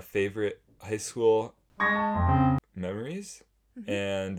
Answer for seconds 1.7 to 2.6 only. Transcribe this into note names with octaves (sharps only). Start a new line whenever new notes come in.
G#3 C#6 G#6 A#6
A5
F2
C#3 C4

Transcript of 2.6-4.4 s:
memories and